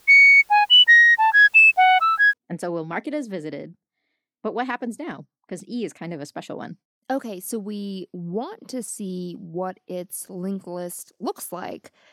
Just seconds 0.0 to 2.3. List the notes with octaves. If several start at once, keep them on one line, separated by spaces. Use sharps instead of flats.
C#7
G#5
F#7
A#6
A5
G#6
E7
F#5
E6
G#6